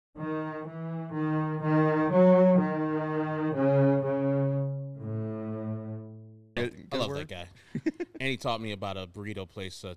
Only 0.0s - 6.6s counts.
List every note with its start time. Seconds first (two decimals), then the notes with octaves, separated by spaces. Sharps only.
0.17 D#3
0.65 E3
1.14 D#3
1.62 D#3
2.10 F#3
2.58 D#3
3.55 C#3
4.03 C#3
4.99 A2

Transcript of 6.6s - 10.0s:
I love, good? I love word? that guy. and he taught me about a burrito place uh,